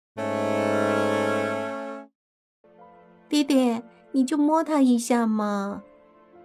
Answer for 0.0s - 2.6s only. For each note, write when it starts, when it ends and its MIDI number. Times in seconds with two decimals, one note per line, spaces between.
0.18 1.71 44
0.18 2.01 57
0.18 2.01 61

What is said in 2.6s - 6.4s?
：“爹爹，你就摸他一下嘛。”